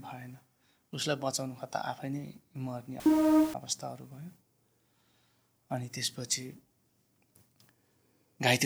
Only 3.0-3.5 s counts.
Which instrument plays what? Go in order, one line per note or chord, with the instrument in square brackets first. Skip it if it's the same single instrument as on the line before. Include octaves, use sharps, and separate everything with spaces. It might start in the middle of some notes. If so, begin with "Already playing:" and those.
[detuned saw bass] D#4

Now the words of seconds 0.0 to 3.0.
भएन। उसलाई बचाउनु खोज्दा आफै नै मर्ने